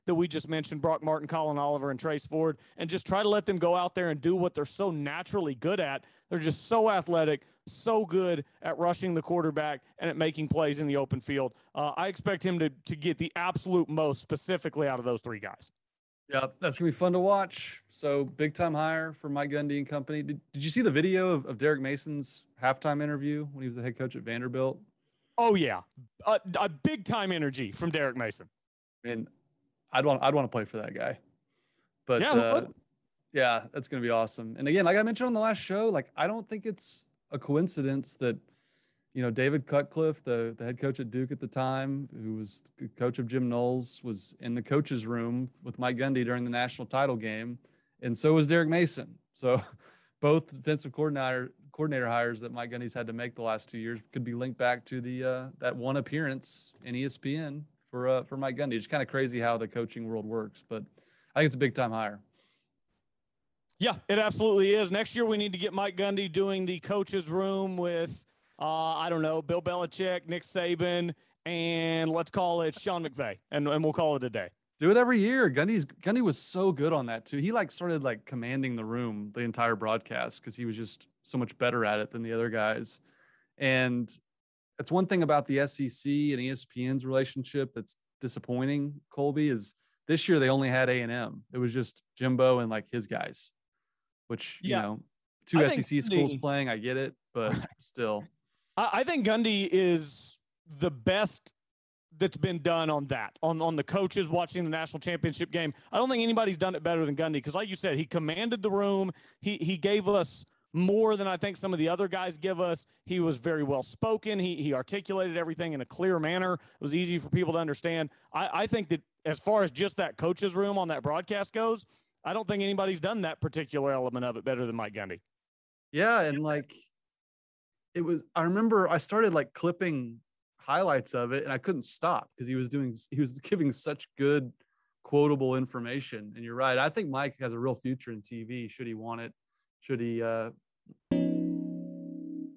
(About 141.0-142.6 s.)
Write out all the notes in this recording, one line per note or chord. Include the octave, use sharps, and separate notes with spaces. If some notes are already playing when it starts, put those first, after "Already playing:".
F3 B3 C#4 D#4